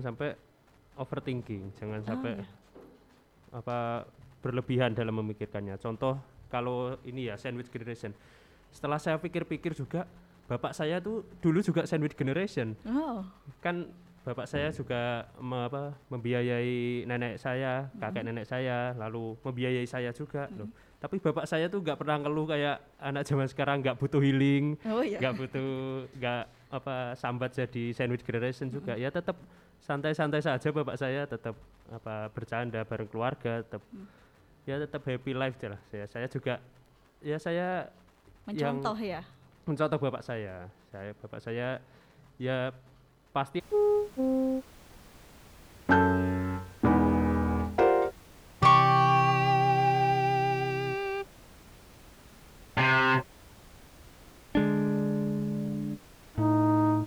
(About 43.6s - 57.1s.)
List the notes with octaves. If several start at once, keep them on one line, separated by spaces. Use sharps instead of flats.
G#4
C4
F#2 A4 A5 G6
E1 E2 B3 D#4
F4 G4 A#4 C5 D5 F#5
C3 E3 G4 D5 G5 C#6
C3
D3 G#3 D4
A2 D#4